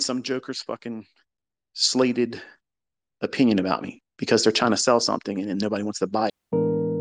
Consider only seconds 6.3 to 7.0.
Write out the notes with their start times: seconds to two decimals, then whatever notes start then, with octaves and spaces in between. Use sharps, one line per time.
6.52 A2 E3 G#3 B3 D4 A#4